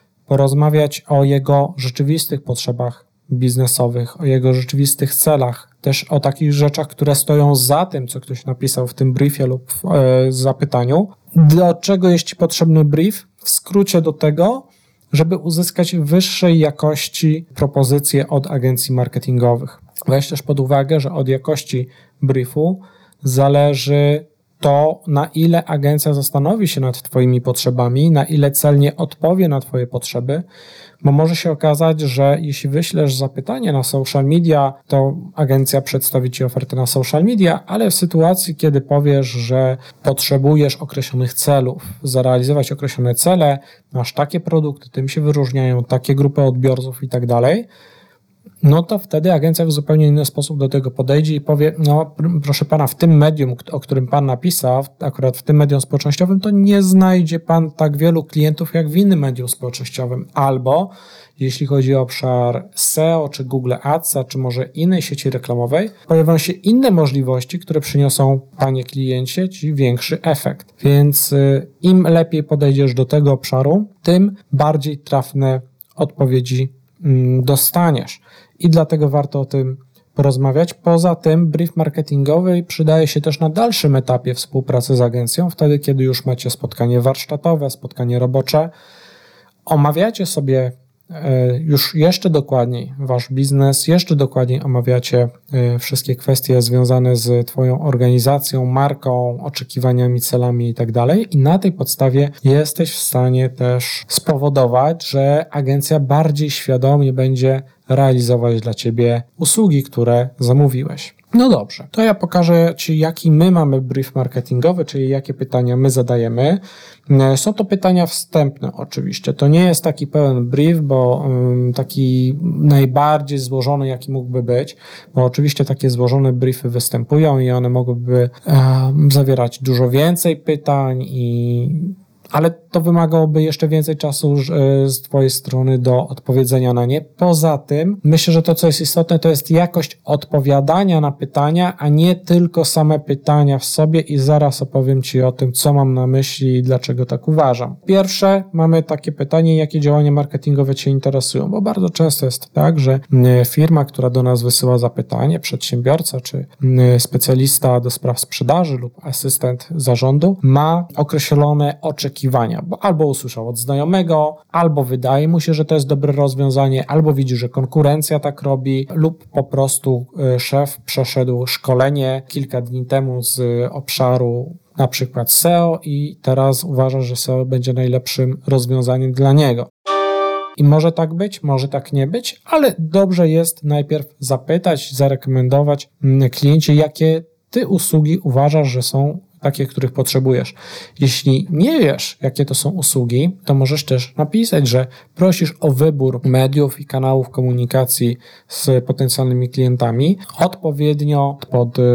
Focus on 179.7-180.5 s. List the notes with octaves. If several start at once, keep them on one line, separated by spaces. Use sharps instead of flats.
D#4 G4 D5 D6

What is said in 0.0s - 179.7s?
porozmawiać o jego rzeczywistych potrzebach biznesowych, o jego rzeczywistych celach, też o takich rzeczach, które stoją za tym, co ktoś napisał w tym briefie lub e, zapytaniu. Do czego jest Ci potrzebny brief? W skrócie do tego, żeby uzyskać wyższej jakości propozycje od agencji marketingowych. Weź też pod uwagę, że od jakości briefu zależy to, na ile agencja zastanowi się nad Twoimi potrzebami, na ile celnie odpowie na Twoje potrzeby, bo może się okazać, że jeśli wyślesz zapytanie na social media, to agencja przedstawi Ci ofertę na social media, ale w sytuacji, kiedy powiesz, że potrzebujesz określonych celów, zarealizować określone cele, masz takie produkty, tym się wyróżniają, takie grupy odbiorców i tak dalej, no to wtedy agencja w zupełnie inny sposób do tego podejdzie i powie, no proszę pana, w tym medium, o którym pan napisał, akurat w tym medium społecznościowym, to nie znajdzie pan tak wielu klientów jak w innym medium społecznościowym. Albo jeśli chodzi o obszar SEO, czy Google Ads, czy może innej sieci reklamowej, pojawią się inne możliwości, które przyniosą panie kliencie ci większy efekt. Więc y, im lepiej podejdziesz do tego obszaru, tym bardziej trafne odpowiedzi dostaniesz i dlatego warto o tym porozmawiać. Poza tym brief marketingowy przydaje się też na dalszym etapie współpracy z agencją, wtedy kiedy już macie spotkanie warsztatowe, spotkanie robocze. Omawiacie sobie już jeszcze dokładniej wasz biznes, jeszcze dokładniej omawiacie e, wszystkie kwestie związane z Twoją organizacją, marką, oczekiwaniami, celami itd. Tak I na tej podstawie jesteś w stanie też spowodować, że agencja bardziej świadomie będzie realizować dla Ciebie usługi, które zamówiłeś. No dobrze, to ja pokażę Ci, jaki my mamy brief marketingowy, czyli jakie pytania my zadajemy. E, są to pytania wstępne, oczywiście. To nie jest taki pełen brief, bo taki najbardziej złożony, jaki mógłby być, bo oczywiście takie złożone briefy występują i one mogłyby um, zawierać dużo więcej pytań i ale to wymagałoby jeszcze więcej czasu e, z Twojej strony do odpowiedzenia na nie. Poza tym, myślę, że to, co jest istotne, to jest jakość odpowiadania na pytania, a nie tylko same pytania w sobie i zaraz opowiem Ci o tym, co mam na myśli i dlaczego tak uważam. Pierwsze, mamy takie pytanie, jakie działania marketingowe Cię interesują, bo bardzo często jest tak, że firma, która do nas wysyła zapytanie, przedsiębiorca czy specjalista do spraw sprzedaży lub asystent zarządu ma określone oczekiwania bo albo usłyszał od znajomego, albo wydaje mu się, że to jest dobre rozwiązanie, albo widzi, że konkurencja tak robi, lub po prostu e, szef przeszedł szkolenie kilka dni temu z obszaru na przykład SEO i teraz uważa, że SEO będzie najlepszym rozwiązaniem dla niego.